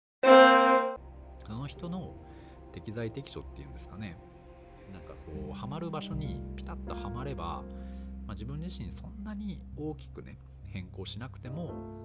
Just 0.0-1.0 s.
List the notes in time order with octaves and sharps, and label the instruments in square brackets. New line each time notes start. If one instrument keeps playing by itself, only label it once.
[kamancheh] A#3 C4 [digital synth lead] C5